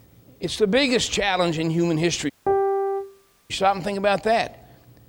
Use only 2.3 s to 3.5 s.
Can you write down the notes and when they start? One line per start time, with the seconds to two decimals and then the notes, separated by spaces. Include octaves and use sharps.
2.46 G4